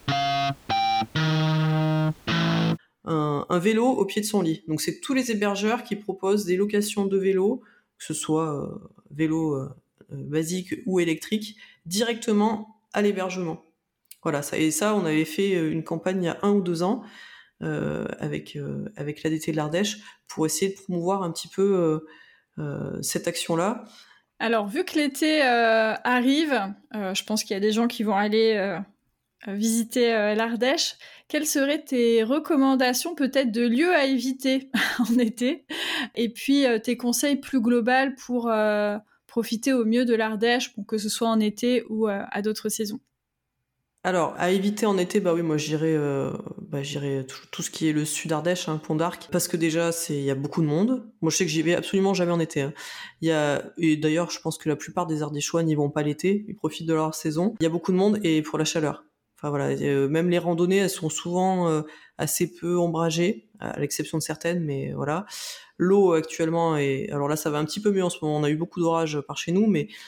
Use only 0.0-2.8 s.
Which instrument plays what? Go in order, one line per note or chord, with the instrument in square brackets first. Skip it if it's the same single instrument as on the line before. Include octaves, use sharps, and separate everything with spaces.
[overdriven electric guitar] C#3 F5
A2 G5
D#3
A2 E3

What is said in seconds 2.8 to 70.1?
un, vélo au pied de son lit. Donc c'est tous les hébergeurs qui proposent des locations de vélos, que ce soit euh, vélo euh, basique ou électrique, directement à l'hébergement. Voilà, ça, et ça, on avait fait une campagne il y a un ou deux ans euh, avec euh, avec l'ADT de l'Ardèche pour essayer de promouvoir un petit peu cette action-là. Alors, vu que l'été arrive, je pense qu'il y a des gens qui vont aller visiter l'Ardèche. Quelles seraient tes recommandations peut-être de lieux à éviter en été? Et puis tes conseils plus globaux pour profiter au mieux de l'Ardèche, que ce soit en été ou à d'autres saisons? Alors, à éviter en été, bah oui, moi j'irais, euh, bah, j'irais tout, ce qui est le sud Ardèche, hein, Pont d'Arc, parce que déjà c'est, il y a beaucoup de monde. Moi je sais que j'y vais absolument jamais en été. Hein. Il y a, et d'ailleurs je pense que la plupart des Ardéchois n'y vont pas l'été, ils profitent de leur saison. Il y a beaucoup de monde et pour la chaleur. Enfin voilà, euh, même les randonnées, elles sont souvent euh, assez peu ombragées, à l'exception de certaines, mais voilà. L'eau actuellement est, alors là ça va un petit peu mieux en ce moment. On a eu beaucoup d'orages par chez nous, mais